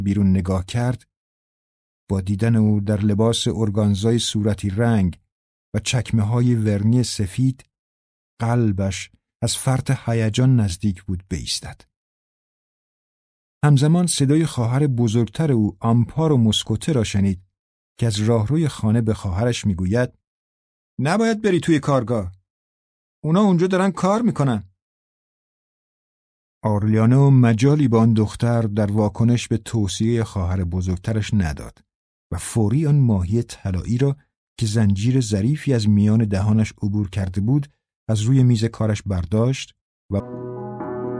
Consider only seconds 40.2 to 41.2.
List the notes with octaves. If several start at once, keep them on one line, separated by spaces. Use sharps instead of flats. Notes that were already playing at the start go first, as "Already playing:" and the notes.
Already playing: B2 B3
B2
G#3
B2
B3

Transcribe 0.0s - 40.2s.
بیرون نگاه کرد با دیدن او در لباس ارگانزای صورتی رنگ چکمه های ورنی سفید قلبش از فرط هیجان نزدیک بود بیستد. همزمان صدای خواهر بزرگتر او آمپار و مسکوته را شنید که از راهروی خانه به خواهرش می‌گوید نباید بری توی کارگاه. اونا اونجا دارن کار می‌کنن. آرلیانو مجالی با آن دختر در واکنش به توصیه خواهر بزرگترش نداد و فوری آن ماهی طلایی را که زنجیر ظریفی از میان دهانش عبور کرده بود از روی میز کارش برداشت و